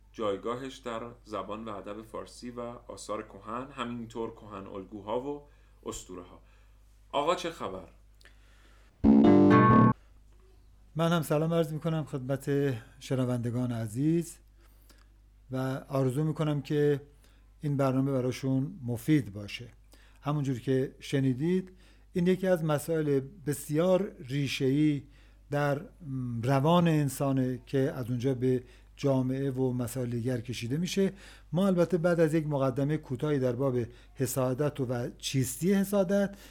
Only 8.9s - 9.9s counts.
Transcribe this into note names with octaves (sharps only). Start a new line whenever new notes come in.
C#2 A3
G#2 D3 G3 F4
B2 A3
D1 D2 A#2 F#3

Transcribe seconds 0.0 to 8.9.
جایگاهش در زبان و ادب فارسی و آثار کهن همینطور کهن الگوها و اسطوره ها آقا چه خبر؟